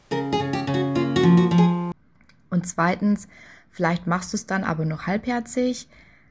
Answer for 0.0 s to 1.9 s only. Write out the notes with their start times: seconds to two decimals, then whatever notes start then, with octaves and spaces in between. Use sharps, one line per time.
0.11 C#3 A#4
0.33 G#4
0.40 C#3
0.53 G4
0.67 C#3
0.74 F#4
0.95 A#3 F4
1.16 F#4
1.23 F3
1.37 F#4
1.51 F3
1.58 G#4